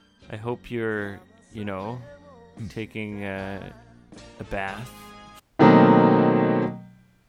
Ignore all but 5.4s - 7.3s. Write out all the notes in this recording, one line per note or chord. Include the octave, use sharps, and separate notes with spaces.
B2 D#3 F#3 A3 A#3 C4